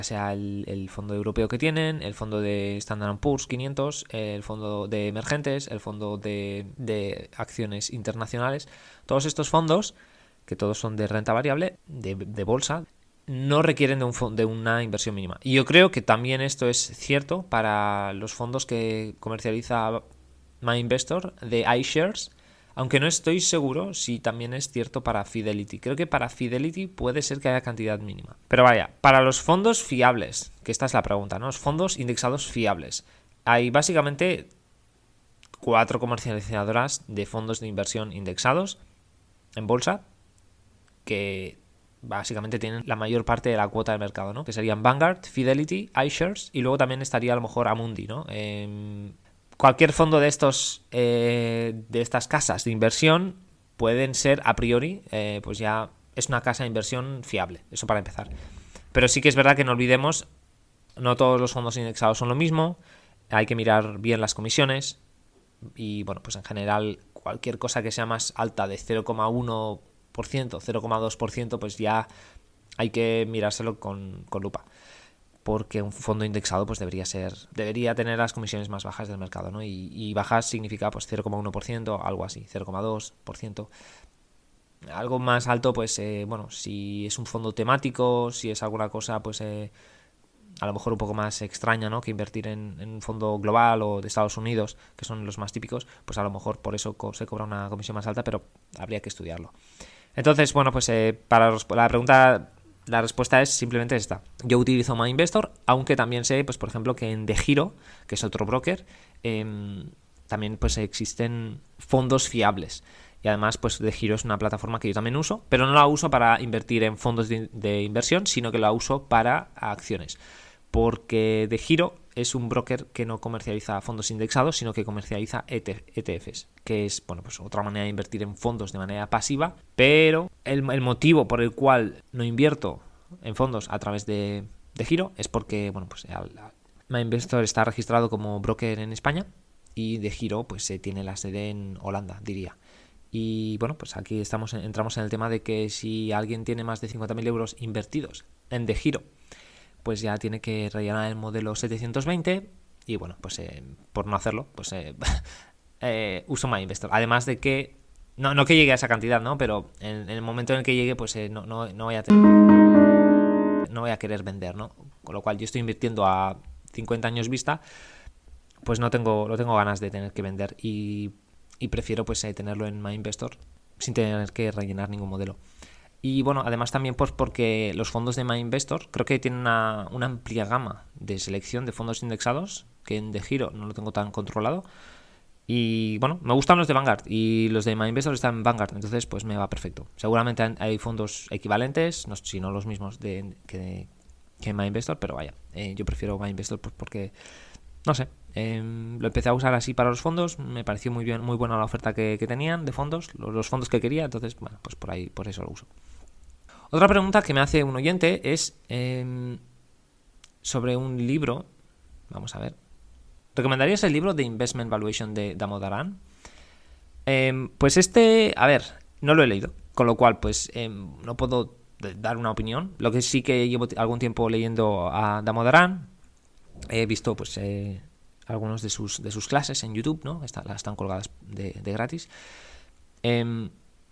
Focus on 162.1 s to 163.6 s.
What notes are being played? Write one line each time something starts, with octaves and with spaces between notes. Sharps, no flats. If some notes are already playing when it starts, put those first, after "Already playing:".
Already playing: G#3
D#4
D#4
D4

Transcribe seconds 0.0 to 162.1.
sea el, fondo europeo que tienen, el fondo de Standard Poor's 500, el fondo de emergentes, el fondo de, acciones internacionales. Todos estos fondos, que todos son de renta variable, de, bolsa, no requieren de, un, de una inversión mínima. Y yo creo que también esto es cierto para los fondos que comercializa MyInvestor de iShares aunque no estoy seguro si también es cierto para Fidelity. Creo que para Fidelity puede ser que haya cantidad mínima. Pero vaya, para los fondos fiables, que esta es la pregunta, ¿no? Los fondos indexados fiables. Hay básicamente cuatro comercializadoras de fondos de inversión indexados en bolsa que básicamente tienen la mayor parte de la cuota de mercado, ¿no? Que serían Vanguard, Fidelity, iShares y luego también estaría a lo mejor Amundi, ¿no? Em, cualquier fondo de estos eh, de estas casas de inversión pueden ser a priori eh, pues ya es una casa de inversión fiable eso para empezar. Pero sí que es verdad que no olvidemos no todos los fondos indexados son lo mismo hay que mirar bien las comisiones y bueno pues en general cualquier cosa que sea más alta de 0,1% 0,2% pues ya hay que mirárselo con, con lupa porque un fondo indexado pues debería ser debería tener las comisiones más bajas del mercado ¿no? y, bajas significa pues 0,1% algo así 0,2% algo más alto pues eh, bueno si es un fondo temático si es alguna cosa pues eh, a lo mejor un poco más extraña ¿no? que invertir en, un fondo global o de Estados Unidos que son los más típicos pues a lo mejor por eso se cobra una comisión más alta pero habría que estudiarlo entonces bueno pues eh, para la pregunta la respuesta es simplemente esta. Yo utilizo MyInvestor, aunque también sé, pues por ejemplo, que en DeGiro, que es otro broker, em, también pues existen fondos fiables. Y además, pues DeGiro es una plataforma que yo también uso, pero no la uso para invertir en fondos de, inversión, sino que la uso para acciones. Porque DeGiro es un broker que no comercializa fondos indexados, sino que comercializa ETFs, que es bueno, pues otra manera de invertir en fondos de manera pasiva, pero el, motivo por el cual no invierto en fondos a través de, Giro es porque bueno, pues MyInvestor está registrado como broker en España y de Giro pues se tiene la sede en Holanda, diría. Y bueno, pues aquí entramos en el tema de que si alguien tiene más de 50.000 euros invertidos en de Giro pues ya tiene que rellenar el modelo 720 y bueno, pues eh, por no hacerlo, pues eh, eh, uso MyInvestor. Además de que no, no que llegue a esa cantidad, ¿no? Pero en, el momento en el que llegue, pues eh, no, no, no, voy a